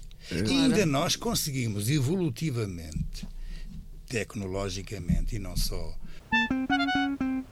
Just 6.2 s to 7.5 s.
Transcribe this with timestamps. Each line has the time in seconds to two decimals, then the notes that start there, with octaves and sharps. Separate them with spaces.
6.32 A#3 A5
6.50 C4
6.70 C#4 F#5
6.78 F5
6.87 F#5
6.95 C#4
7.21 C4